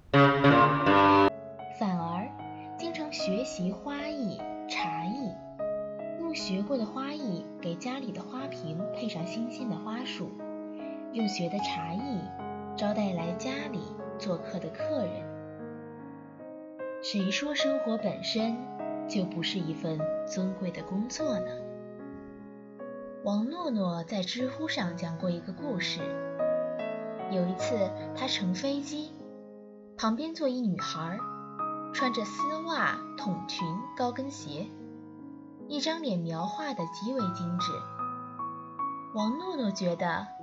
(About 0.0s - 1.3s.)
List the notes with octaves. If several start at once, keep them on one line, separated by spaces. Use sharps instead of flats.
C#3
C#3
A#2
G2